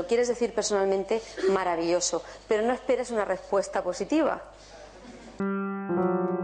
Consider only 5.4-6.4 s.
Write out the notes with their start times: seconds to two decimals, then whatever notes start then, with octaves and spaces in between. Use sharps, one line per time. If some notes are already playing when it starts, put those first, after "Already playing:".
Already playing: G3
5.89 F3
5.97 F#3